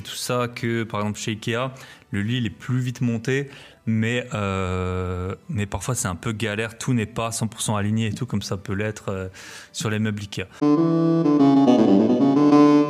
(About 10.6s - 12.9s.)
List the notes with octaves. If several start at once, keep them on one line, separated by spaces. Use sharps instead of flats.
D3
E3
D3
C#3
C#3
B2
A2
G2
A2
B2
C#3
D3
D3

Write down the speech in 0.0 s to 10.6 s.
et tout ça que, par exemple, chez Ikea. Le lit, il est plus vite monté, mais, euh, mais parfois c'est un peu galère, tout n'est pas 100% aligné et tout, comme ça peut l'être euh, sur les meubles Ikea.